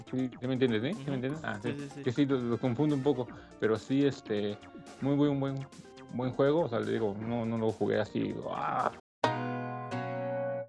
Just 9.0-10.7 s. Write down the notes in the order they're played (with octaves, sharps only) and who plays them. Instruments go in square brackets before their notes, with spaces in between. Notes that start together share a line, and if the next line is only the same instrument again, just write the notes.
[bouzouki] B2 G#3 B3 F4 [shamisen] D#4
[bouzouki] B2 F#3 A#3 C#4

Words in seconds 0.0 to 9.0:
Sí, me entiendes, ¿eh? ¿Sí me entiendes? Ah, sí, sí, sí. Que sí, lo, confundo un poco. Pero sí, este. Muy, muy, buen, buen juego, o sea, le digo, no, no lo jugué así, ¡ah!